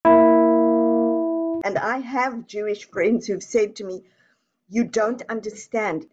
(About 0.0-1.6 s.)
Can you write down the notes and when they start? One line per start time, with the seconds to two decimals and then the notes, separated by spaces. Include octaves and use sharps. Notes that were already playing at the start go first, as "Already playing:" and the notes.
0.05 A#3 E4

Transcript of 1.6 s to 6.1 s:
And I have Jewish friends who've said to me, You don't understand.